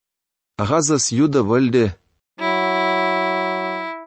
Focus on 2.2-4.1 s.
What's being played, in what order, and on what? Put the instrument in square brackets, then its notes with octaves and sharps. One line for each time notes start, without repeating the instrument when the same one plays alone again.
[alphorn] F#3 [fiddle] E4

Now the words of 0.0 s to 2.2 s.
Ahazas Juda valdė